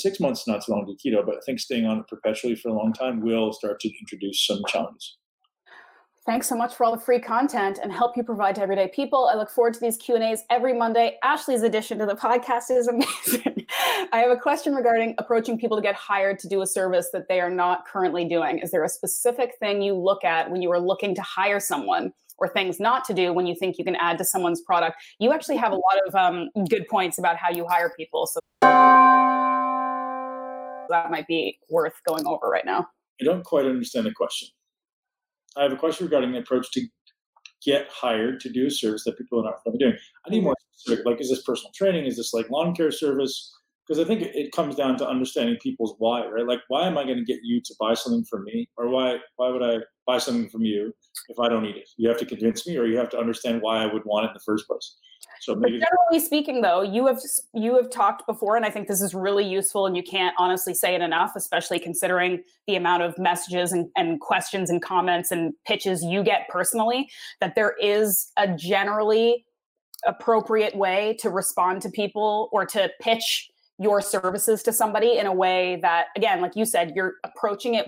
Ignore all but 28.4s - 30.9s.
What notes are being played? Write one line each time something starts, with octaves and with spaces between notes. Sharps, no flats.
C4 D5 F#5 G5